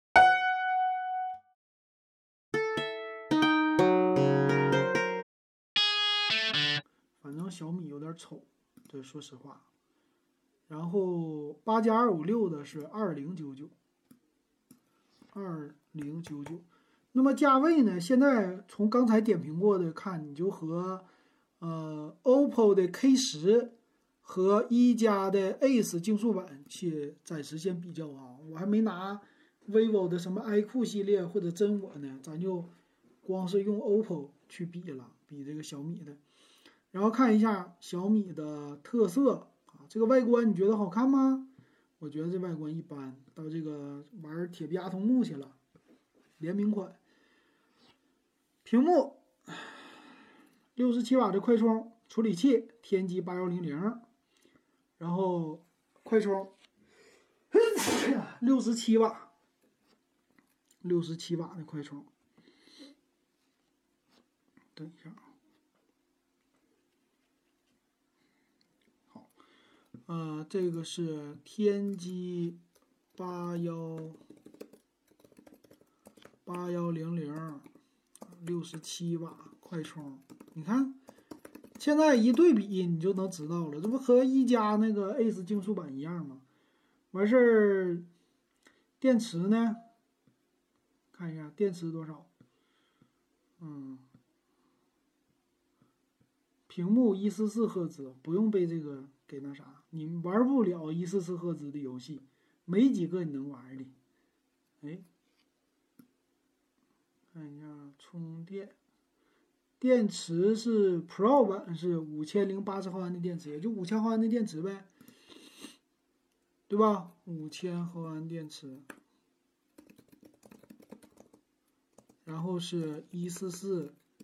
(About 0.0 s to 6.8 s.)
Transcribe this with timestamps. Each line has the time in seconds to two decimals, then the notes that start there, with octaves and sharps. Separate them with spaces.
0.16 F#5
2.54 A4
2.77 E5
3.31 D#4
3.42 G5
3.79 F#3
4.16 C#3
4.49 A#4
4.72 C5
4.95 A#4
5.77 G#4
6.30 A3
6.54 D3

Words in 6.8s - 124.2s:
反正小米有点丑，这说实话。然后八加二五六的是二零九九，二零九九。那么价位呢？现在从刚才点评过的看，你就和 呃 OPPO 的 K 十 和一加的 Ace 竞速版去暂时先比较啊。我还没拿 vivo 的什么 iQOO 系列或者真我呢，咱就 光是用 OPPO 去比了，比这个小米的。然后看一下小米的特色啊，这个外观你觉得好看吗？我觉得这外观一般。到这个玩铁臂阿童木去了，联名款。屏幕，六十七瓦的快充，处理器天玑八幺零零，然后快充，六十七瓦，六十七瓦的快充。等一下啊！好。呃，这个是天玑八幺八幺零零，六十七瓦快充。你看，现在一对比，你就能知道了，这不和一加那个 Ace 竞速版一样吗？完事儿，电池呢？看一下电池多少？嗯，屏幕一四四赫兹，不用被这个。给那啥，你玩不了一四四赫兹的游戏，没几个你能玩的。哎，看一下充电，电池是 Pro 版是五千零八十毫安的电池，也就五千毫安的电池呗，对吧？五千毫安电池，然后是一四四